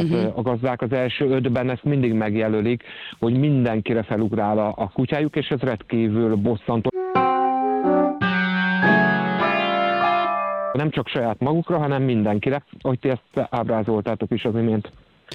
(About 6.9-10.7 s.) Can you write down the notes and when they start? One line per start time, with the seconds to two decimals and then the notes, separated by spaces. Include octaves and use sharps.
6.93 F#4
7.15 C4 G5
7.62 G#4
7.84 F#3 D4
8.22 F#3 G4
8.82 C#3 E3 A3 G#5
9.40 G3 F4 D5 E5
10.01 F5 G#5 D6